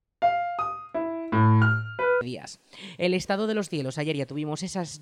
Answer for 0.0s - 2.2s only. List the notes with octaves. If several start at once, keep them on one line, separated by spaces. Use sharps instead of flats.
F5
D#6
E4
A2
F6
B4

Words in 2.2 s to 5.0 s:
días. El estado de los cielos. Ayer ya tuvimos esas